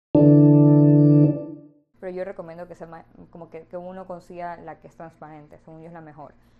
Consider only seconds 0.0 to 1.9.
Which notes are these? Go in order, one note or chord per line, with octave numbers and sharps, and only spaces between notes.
D3 E3 D4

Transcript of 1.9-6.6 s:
Pero yo recomiendo que, sea, como que, uno consiga la que es transparente, según yo es la mejor,